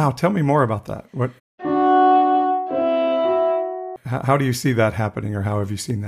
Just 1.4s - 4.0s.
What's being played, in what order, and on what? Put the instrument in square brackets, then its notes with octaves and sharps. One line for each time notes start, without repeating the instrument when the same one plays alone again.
[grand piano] D4 [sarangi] F#4
[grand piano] C4 [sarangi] E4
[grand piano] F#4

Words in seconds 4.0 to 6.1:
How, how do you see that happening, or how have you seen that?